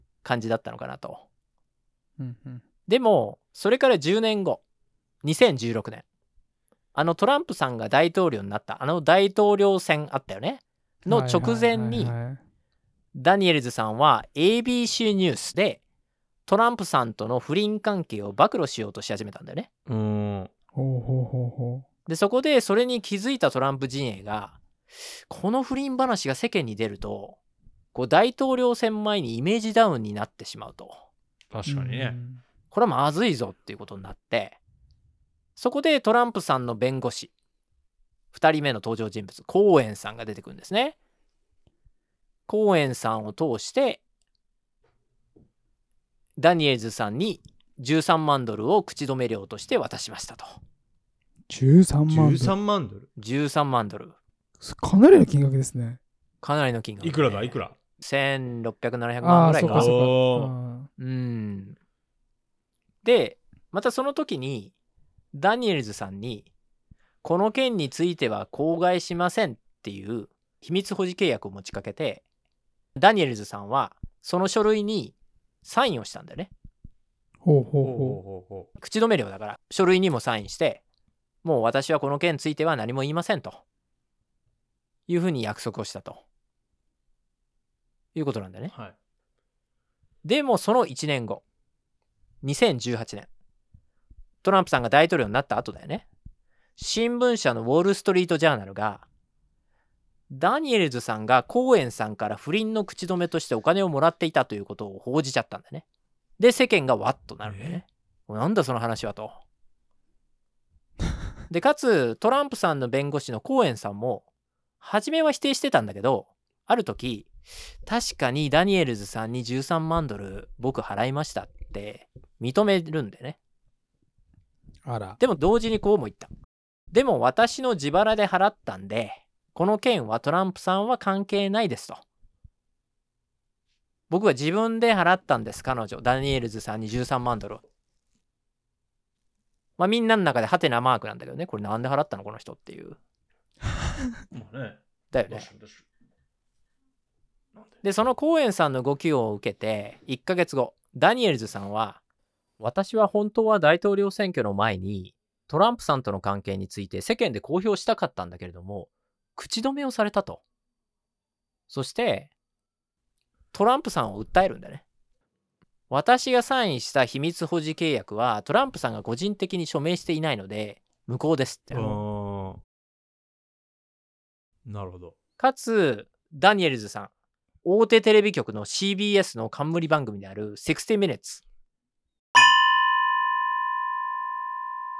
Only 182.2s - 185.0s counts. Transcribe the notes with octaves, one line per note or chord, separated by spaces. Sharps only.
B5 C6 A6 D#7 F#7